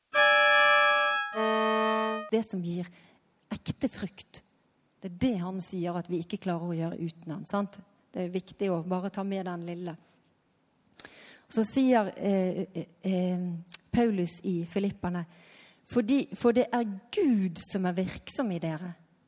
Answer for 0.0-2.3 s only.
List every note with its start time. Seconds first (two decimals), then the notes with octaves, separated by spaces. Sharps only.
0.15 D5 G#5 E6
1.35 A3 D#5